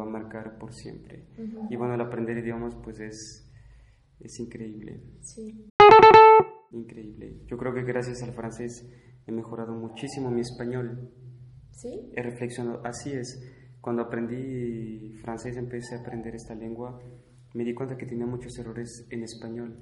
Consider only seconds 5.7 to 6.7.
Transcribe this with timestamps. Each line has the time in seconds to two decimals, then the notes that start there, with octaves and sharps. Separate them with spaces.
5.80 G#4
5.91 A4
6.03 A4
6.14 A4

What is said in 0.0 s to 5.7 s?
a marcar por siempre. Ujú. Y bueno, el aprender idiomas pues es, es increíble, Sí.